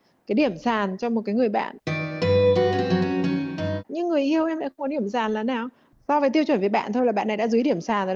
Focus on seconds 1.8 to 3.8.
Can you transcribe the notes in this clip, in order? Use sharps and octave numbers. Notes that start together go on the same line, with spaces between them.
D#3 D5
G2 B4
G2 F#4
C#4
C4
F#3
C#4
D#3 C#4
G2 D#4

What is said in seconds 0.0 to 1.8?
cái điểm sàn cho một cái người bạn.